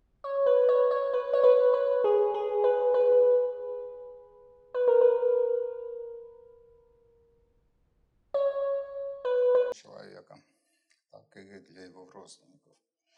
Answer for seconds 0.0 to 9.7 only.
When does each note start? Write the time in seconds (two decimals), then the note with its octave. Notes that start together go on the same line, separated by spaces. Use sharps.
0.24 C#5
0.46 B4
0.69 C#5
0.91 C#5
1.14 B4
1.33 C#5
1.44 B4
1.74 B4
2.04 G#4
2.34 G#4
2.64 B4
2.94 B4
4.75 B4
4.88 A#4
5.01 B4
8.34 C#5
9.25 B4
9.55 B4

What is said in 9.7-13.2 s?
человека, так и для его родственников.